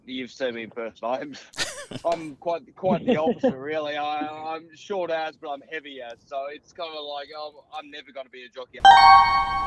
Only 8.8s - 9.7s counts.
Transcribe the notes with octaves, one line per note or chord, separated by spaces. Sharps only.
G5
A#5
C#6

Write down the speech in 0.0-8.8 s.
You've seen me in person. I'm quite quite the opposite, really. I, am short as, but I'm heavy as. So it's kind of like oh, I'm never going to be a jockey.